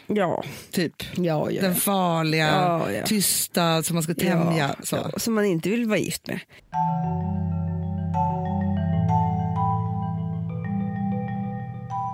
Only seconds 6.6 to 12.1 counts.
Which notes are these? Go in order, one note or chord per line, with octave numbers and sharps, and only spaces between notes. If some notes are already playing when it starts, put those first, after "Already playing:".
E3 F#5 A5
C#3
F#2
G3
E3
C#3
F#2
G3
E3
C#3 F#5 A5
F#2
G3
G3
E3
A2
A2 F#5 A5
G3
E3
A2 G5 B5
A2
G3
E3
A2
A2
B2
G3
B2
G3
B2
G3
B2
G3
B2
G3 G5 B5